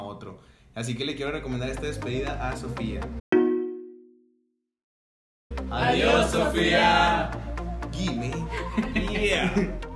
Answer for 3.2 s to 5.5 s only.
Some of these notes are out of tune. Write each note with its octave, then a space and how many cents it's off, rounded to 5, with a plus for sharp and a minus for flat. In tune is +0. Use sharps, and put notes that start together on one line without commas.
B3 -10 D#4 +30 F#4 -30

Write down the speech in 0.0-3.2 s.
a otro. Así que le quiero recomendar esta despedida a Sofía.